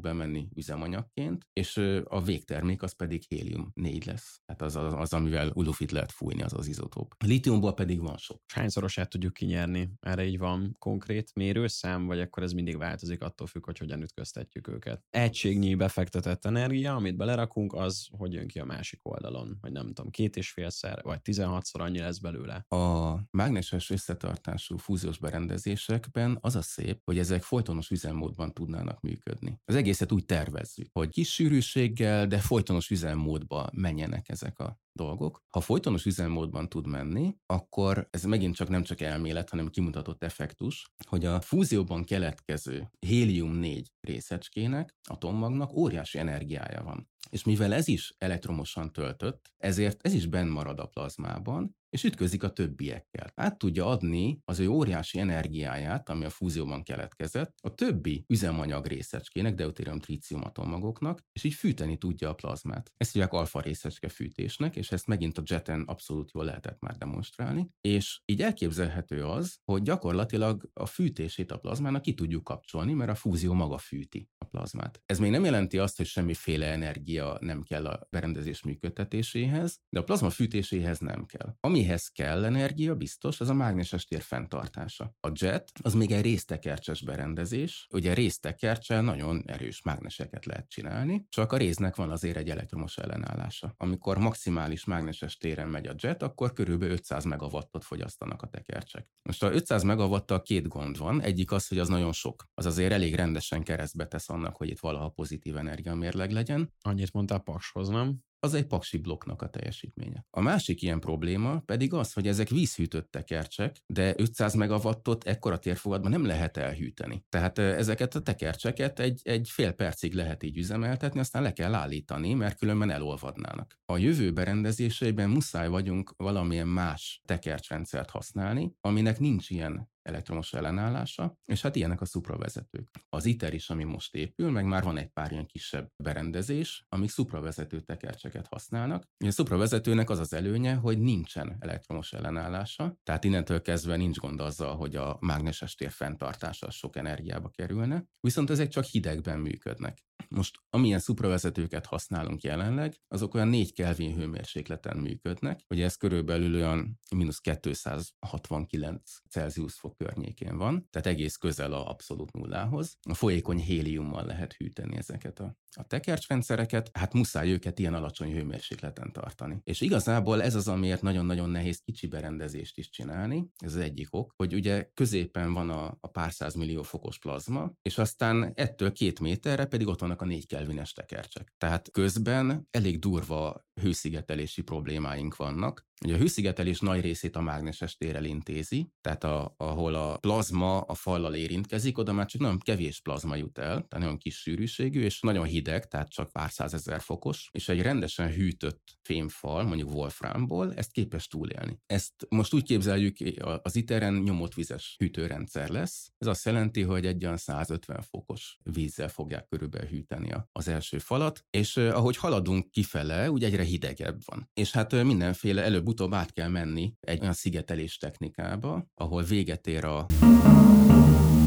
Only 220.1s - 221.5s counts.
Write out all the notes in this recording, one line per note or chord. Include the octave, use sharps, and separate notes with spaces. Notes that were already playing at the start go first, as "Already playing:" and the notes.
Already playing: D#2
A#3
D3 G#3
D#2 A#3